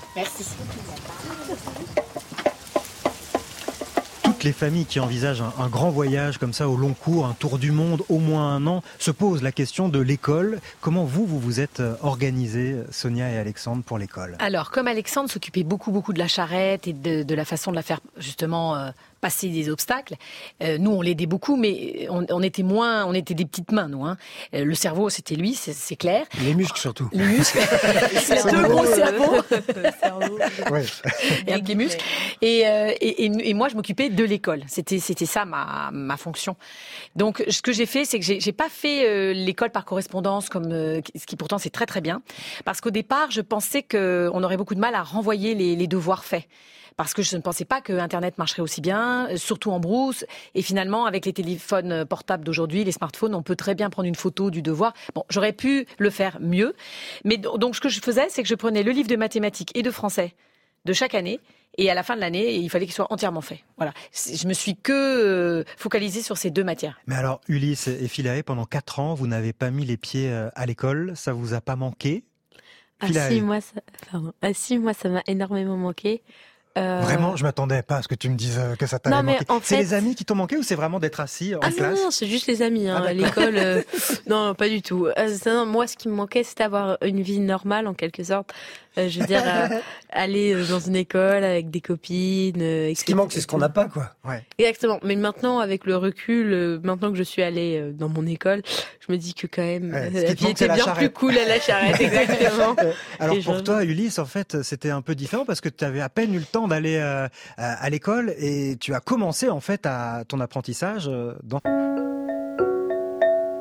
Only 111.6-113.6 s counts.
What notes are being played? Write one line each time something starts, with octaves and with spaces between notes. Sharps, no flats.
C#4 E5
B4
E5
F#4 B4
E5
E5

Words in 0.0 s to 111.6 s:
Merci. Toutes les familles qui envisagent un, un, grand voyage comme ça au long cours, un tour du monde, au moins un an, se posent la question de l'école. Comment vous, vous vous êtes organisés, Sonia et Alexandre, pour l'école? Alors, comme Alexandre s'occupait beaucoup, beaucoup de la charrette et de, de la façon de la faire justement euh, passer des obstacles. Euh, nous, on l'aidait beaucoup, mais on, on, était moins, on était des petites mains, nous. Hein. Euh, le cerveau, c'était lui, c'est clair. Les muscles surtout. Les muscles. c'est deux gros cerveaux. ouais. Et avec les muscles. Et, euh, et, et, et moi, je m'occupais de l'école. C'était, c'était ça ma, ma fonction. Donc, ce que j'ai fait, c'est que j'ai pas fait euh, l'école par correspondance, comme ce qui pourtant c'est très très bien, parce qu'au départ, je pensais que on aurait beaucoup de mal à renvoyer les, les devoirs faits parce que je ne pensais pas que Internet marcherait aussi bien, surtout en brousse. Et finalement, avec les téléphones portables d'aujourd'hui, les smartphones, on peut très bien prendre une photo du devoir. Bon, j'aurais pu le faire mieux. Mais donc, ce que je faisais, c'est que je prenais le livre de mathématiques et de français de chaque année. Et à la fin de l'année, il fallait qu'il soit entièrement fait. Voilà. Je me suis que euh, focalisée sur ces deux matières. Mais alors, Ulysse et Philae, pendant quatre ans, vous n'avez pas mis les pieds euh, à l'école. Ça vous a pas manqué? Ah si, moi, ça... Pardon. Ah si, moi, ça m'a énormément manqué. Euh... Vraiment, je m'attendais pas à ce que tu me dises que ça t'avait manqué. En fait... C'est les amis qui t'ont manqué ou c'est vraiment d'être assis en ah classe Non, non c'est juste les amis. Hein. Ah, L'école, euh... non, pas du tout. Euh, non, moi, ce qui me manquait, c'était avoir une vie normale en quelque sorte. Euh, je veux dire, aller dans une école avec des copines. ce qui manque, c'est ce qu'on n'a pas, quoi. Ouais. Exactement. Mais maintenant, avec le recul, euh, maintenant que je suis allée dans mon école, je me dis que quand même, ouais, la vie était bien plus cool à la charrette. Exactement. Alors Et pour je... toi, Ulysse, en fait, c'était un peu différent parce que tu avais à peine eu le temps d'aller euh, à l'école et tu as commencé en fait à ton apprentissage dans